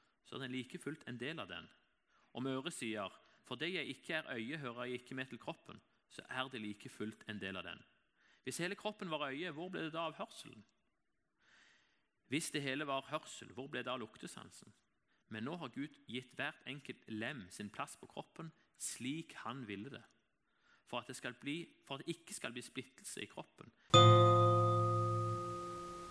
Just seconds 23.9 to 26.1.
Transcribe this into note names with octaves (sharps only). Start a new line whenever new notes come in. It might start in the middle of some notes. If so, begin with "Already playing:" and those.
A2 F3 D#5 F#5 D#6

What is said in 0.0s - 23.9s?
så er den like fullt en del av den. Om øret sier 'fordi jeg ikke er øye, hører jeg ikke med til kroppen', så er det like fullt en del av den. Hvis hele kroppen var øye, hvor ble det da av hørselen? Hvis det hele var hørsel, hvor ble det av luktesansen? Men nå har Gud gitt hvert enkelt lem sin plass på kroppen slik han ville det. For at det, bli, for at det ikke skal bli splittelse i kroppen,